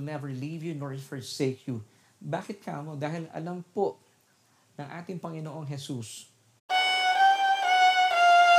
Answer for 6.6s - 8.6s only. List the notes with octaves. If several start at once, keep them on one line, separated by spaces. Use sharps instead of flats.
F#5
G5
F#5
F5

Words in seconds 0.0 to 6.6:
never leave you nor forsake you. Bakit ka mo? Dahil alam po ng ating Panginoong Jesus,